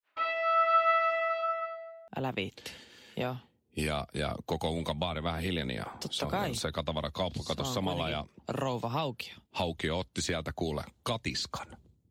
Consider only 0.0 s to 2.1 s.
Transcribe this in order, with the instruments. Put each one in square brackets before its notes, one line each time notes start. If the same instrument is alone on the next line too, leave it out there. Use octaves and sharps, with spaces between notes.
[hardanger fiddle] E5 [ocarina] E6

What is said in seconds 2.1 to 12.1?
Älä viitti. Joo. Ja, ja koko Unkan baari vähän hiljeni ja se on kai. se katavara kauppa Se on samalla ja Rouva haukio. Haukio otti sieltä kuule katiskan.